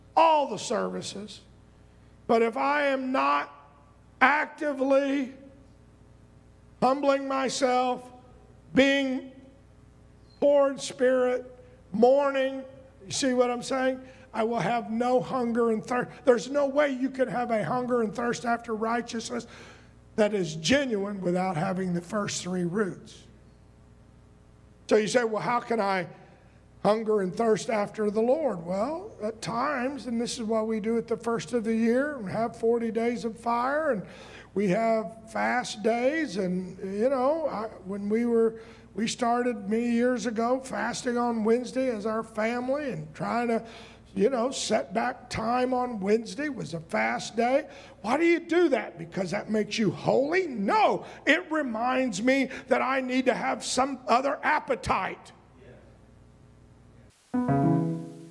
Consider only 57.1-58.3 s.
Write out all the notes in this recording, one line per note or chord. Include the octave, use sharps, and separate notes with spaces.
B3
C#3
E3